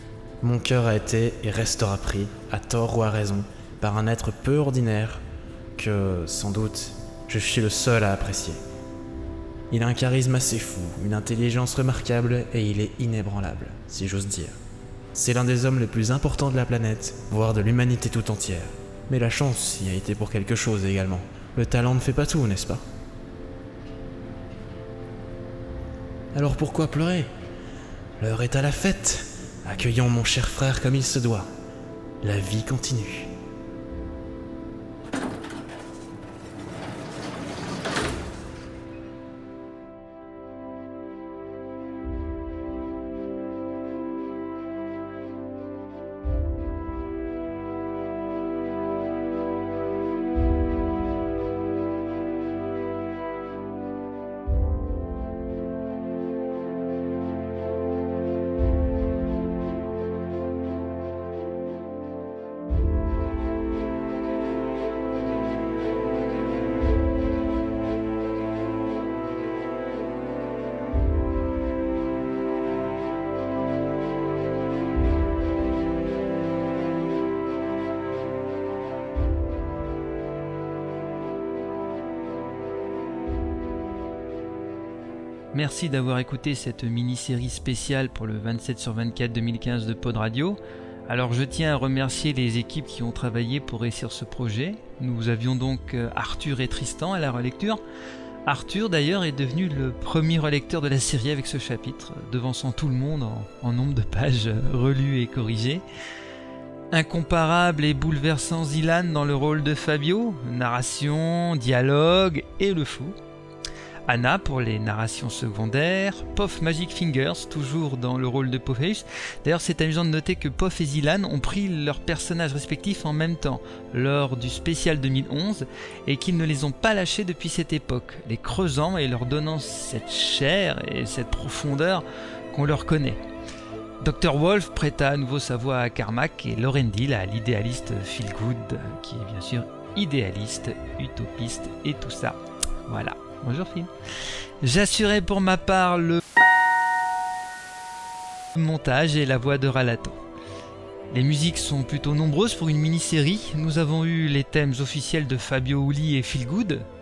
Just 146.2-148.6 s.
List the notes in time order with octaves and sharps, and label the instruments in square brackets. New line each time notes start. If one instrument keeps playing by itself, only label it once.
[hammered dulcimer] F#5 A#5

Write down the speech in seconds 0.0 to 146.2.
Mon cœur a été et restera pris, à tort ou à raison, par un être peu ordinaire que, sans doute, je suis le seul à apprécier. Il a un charisme assez fou, une intelligence remarquable et il est inébranlable, si j'ose dire. C'est l'un des hommes les plus importants de la planète, voire de l'humanité tout entière. Mais la chance y a été pour quelque chose également. Le talent ne fait pas tout, n'est-ce pas? Alors pourquoi pleurer? L'heure est à la fête. Accueillons mon cher frère comme il se doit. La vie continue. D'avoir écouté cette mini-série spéciale pour le 27 sur 24 2015 de Pod Radio. Alors je tiens à remercier les équipes qui ont travaillé pour réussir ce projet. Nous avions donc euh, Arthur et Tristan à la relecture. Arthur d'ailleurs est devenu le premier relecteur de la série avec ce chapitre, devançant tout le monde en, en nombre de pages euh, relues et corrigées. Incomparable et bouleversant Zilan dans le rôle de Fabio, narration, dialogue et le fou. Anna pour les narrations secondaires, Poff Magic Fingers toujours dans le rôle de Popheus. D'ailleurs c'est amusant de noter que Poff et Zilan ont pris leurs personnages respectifs en même temps lors du spécial 2011 et qu'ils ne les ont pas lâchés depuis cette époque, les creusant et leur donnant cette chair et cette profondeur qu'on leur connaît. Dr. Wolf prêta à nouveau sa voix à Carmack et Lorendil à l'idéaliste Phil Good, qui est bien sûr idéaliste, utopiste et tout ça. Voilà. Bonjour Phil. J'assurais pour ma part le